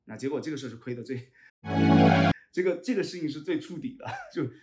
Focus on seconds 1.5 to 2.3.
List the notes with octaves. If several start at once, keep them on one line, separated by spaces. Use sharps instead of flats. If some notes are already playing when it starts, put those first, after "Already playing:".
G2 E3 A3 C#4 F#5 G#5
F5 G5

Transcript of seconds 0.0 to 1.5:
那结果这个事儿是亏的最，